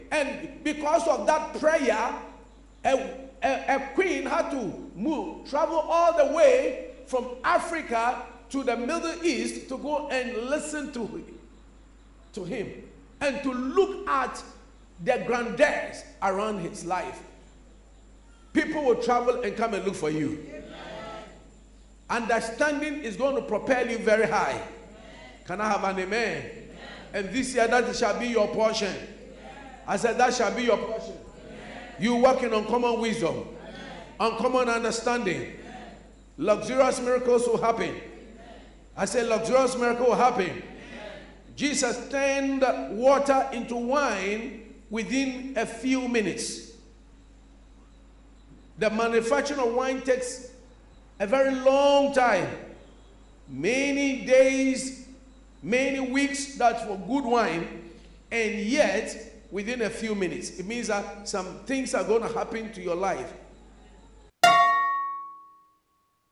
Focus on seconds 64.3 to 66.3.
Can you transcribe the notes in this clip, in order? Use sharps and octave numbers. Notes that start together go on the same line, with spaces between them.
F5 C#6 A#6